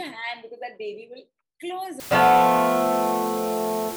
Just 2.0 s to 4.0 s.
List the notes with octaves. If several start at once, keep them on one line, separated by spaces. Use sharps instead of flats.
D3 F3 A3 B3